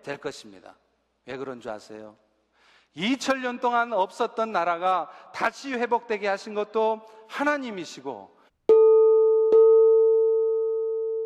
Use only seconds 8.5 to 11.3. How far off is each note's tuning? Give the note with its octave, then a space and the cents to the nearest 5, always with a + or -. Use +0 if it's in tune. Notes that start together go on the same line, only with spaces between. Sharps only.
A4 +5
A4 +25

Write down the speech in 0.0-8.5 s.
될 것입니다. 왜 그런 줄 아세요? 2000년 동안 없었던 나라가 다시 회복되게 하신 것도 하나님이시고